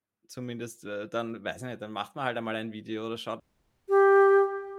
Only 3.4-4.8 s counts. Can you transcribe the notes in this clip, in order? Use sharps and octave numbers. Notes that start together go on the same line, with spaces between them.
G4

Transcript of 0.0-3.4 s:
zumindest äh, dann, weiß ich nicht, dann macht man halt einmal ein Video oder schaut